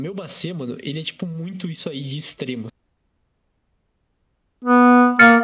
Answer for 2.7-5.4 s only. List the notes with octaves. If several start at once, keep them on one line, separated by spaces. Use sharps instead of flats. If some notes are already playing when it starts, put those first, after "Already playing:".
B3
A#3 F6 A6 C#7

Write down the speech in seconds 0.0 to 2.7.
meu Bacê, mano, ele é tipo muito isso aí de extremo,